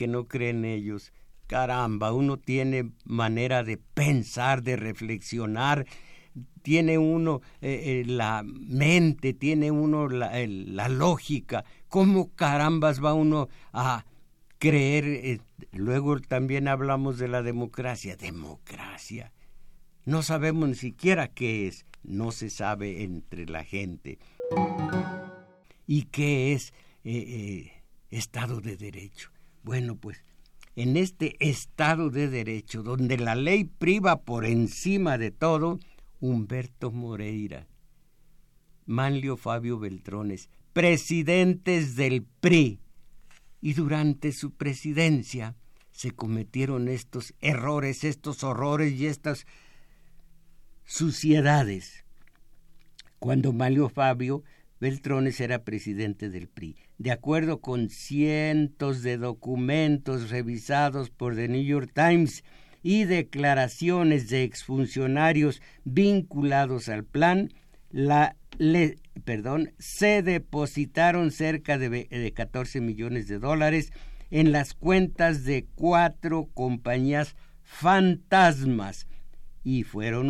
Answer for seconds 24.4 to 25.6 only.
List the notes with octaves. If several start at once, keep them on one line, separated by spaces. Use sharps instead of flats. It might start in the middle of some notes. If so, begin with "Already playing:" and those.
Already playing: B4
E3
F#3 G#5
D#3
F#3 F#6